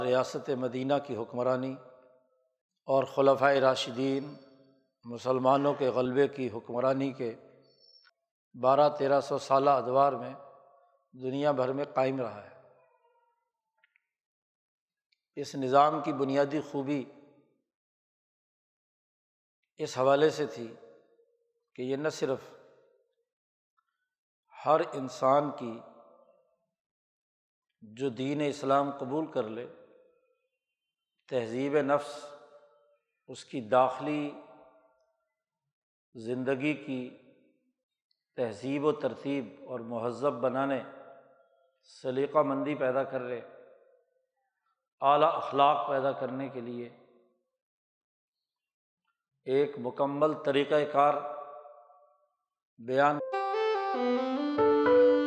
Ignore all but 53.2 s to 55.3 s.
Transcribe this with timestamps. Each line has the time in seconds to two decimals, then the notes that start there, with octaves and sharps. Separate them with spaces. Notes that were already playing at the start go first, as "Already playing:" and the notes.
Already playing: C5
53.33 G4
53.54 A4
53.75 G4
53.96 B3
54.17 C4
54.37 D4
54.58 D4 A4
54.86 B4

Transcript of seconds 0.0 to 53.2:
ریاست مدینہ کی حکمرانی اور خلفۂ راشدین مسلمانوں کے غلبے کی حکمرانی کے بارہ تیرہ سو سالہ ادوار میں دنیا بھر میں قائم رہا ہے۔ اس نظام کی بنیادی خوبی اس حوالے سے تھی کہ یہ نہ صرف ہر انسان کی جو دین اسلام قبول کر لے، تہذیب نفس، اس کی داخلی زندگی کی تہذیب و ترتیب اور مہذب بنانے سلیقہ مندی پیدا کر رہے، اعلیٰ اخلاق پیدا کرنے کے لیے ایک مکمل طریقۂ کار بیان